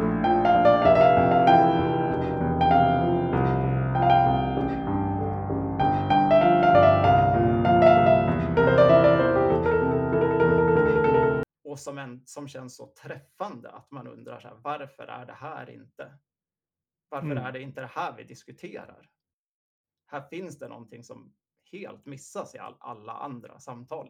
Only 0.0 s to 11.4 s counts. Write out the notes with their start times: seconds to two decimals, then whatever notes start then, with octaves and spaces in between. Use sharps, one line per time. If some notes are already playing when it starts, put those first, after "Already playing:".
Already playing: A#1 A2
0.24 F3 G5
0.45 F5
0.55 A#1
0.65 D5
0.82 F5
0.85 F1 E5
0.95 E5
1.01 F5
1.17 F2
1.31 F5
1.47 E3 G5
1.78 F1
2.10 E1
2.41 E2
2.61 G5
2.71 C3 F5
3.02 F3
3.33 C2
3.64 C3
3.95 F3 G5
4.02 F5
4.10 G5
4.26 C2
4.57 A1
4.87 G2
5.18 D3
5.50 A1
5.80 G1 G5
6.10 G2 G5
6.31 E5
6.41 F3 F5
6.63 F5
6.73 G1 D5
6.83 E5
7.04 C2 F5
7.34 A#2
7.65 F3 F5
7.82 E5
7.87 F5
7.97 C2
8.06 E5
8.28 E2
8.57 C3 A#4
8.67 C5
8.78 D5
8.89 E3 E5
9.04 D5
9.19 E2 C5
9.36 G4
9.50 E2 A4
9.66 A#4
9.71 A4
9.82 C3
9.92 A4
10.12 E3 A4
10.21 A#4
10.31 A4
10.40 E2 A#4
10.49 A4
10.58 A#4
10.68 A4
10.75 D2 A#4
10.86 A4
10.96 A#4
11.04 C3 A4
11.14 A#4
11.23 A4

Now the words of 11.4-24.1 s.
och som, en, som känns så träffande att man undrar så här, varför är det här inte varför mm. är det inte det här vi diskuterar? Här finns det någonting som helt missas i all, alla andra samtal.